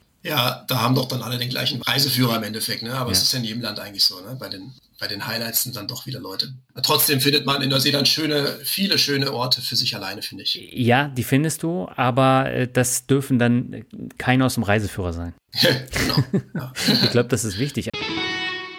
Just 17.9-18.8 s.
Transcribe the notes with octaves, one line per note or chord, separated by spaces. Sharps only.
G#4
A4
E4
F#4